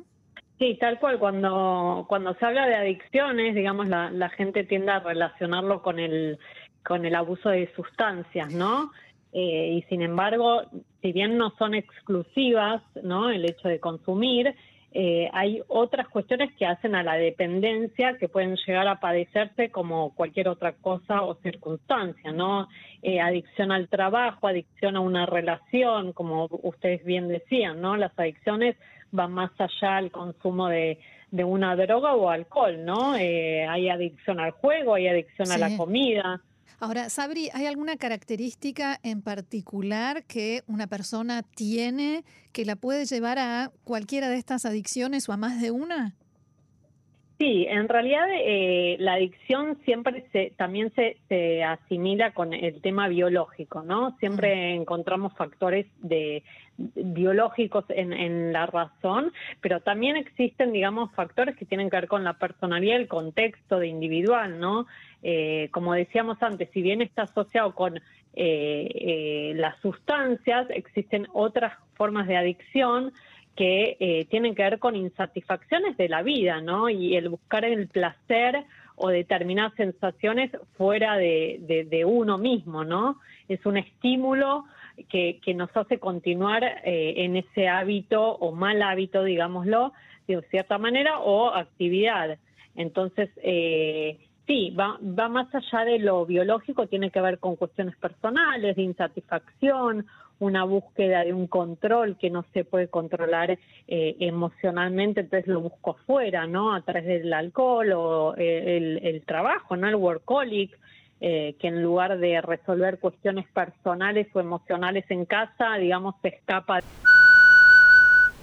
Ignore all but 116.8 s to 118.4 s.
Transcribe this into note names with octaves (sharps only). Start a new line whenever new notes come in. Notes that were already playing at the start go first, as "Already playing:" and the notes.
F#6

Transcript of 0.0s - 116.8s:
Sí, tal cual. Cuando, cuando se habla de adicciones, digamos, la, la gente tiende a relacionarlo con el, con el abuso de sustancias, ¿no? Eh, y sin embargo, si bien no son exclusivas, ¿no? El hecho de consumir, eh, hay otras cuestiones que hacen a la dependencia que pueden llegar a padecerse como cualquier otra cosa o circunstancia, ¿no? Eh, adicción al trabajo, adicción a una relación, como ustedes bien decían, ¿no? Las adicciones van más allá al consumo de, una droga o alcohol, ¿no? Eh, hay adicción al juego, hay adicción a la comida. Ahora, Sabri, ¿hay alguna característica en particular que una persona tiene que la puede llevar a cualquiera de estas adicciones o a más de una? Sí, en realidad eh, la adicción siempre se, también se, asimila con el tema biológico, ¿no? Siempre encontramos factores de, biológicos en, en, la razón, pero también existen, digamos, factores que tienen que ver con la personalidad, el contexto de individual, ¿no? Eh, como decíamos antes, si bien está asociado con eh, eh, las sustancias, existen otras formas de adicción que tienen que ver con insatisfacciones de la vida, ¿no? Y el buscar el placer o determinadas sensaciones fuera de, uno mismo, ¿no? Es un estímulo que, que nos hace continuar en ese hábito o mal hábito, digámoslo, de cierta manera, o actividad. Entonces, eh, Sí, va, va más allá de lo biológico, tiene que ver con cuestiones personales, de insatisfacción, una búsqueda de un control que no se puede controlar eh, emocionalmente, entonces lo busco afuera, ¿no? A través del alcohol o eh, el, trabajo, ¿no? El workaholic, eh, que en lugar de resolver cuestiones personales o emocionales en casa, digamos, se escapa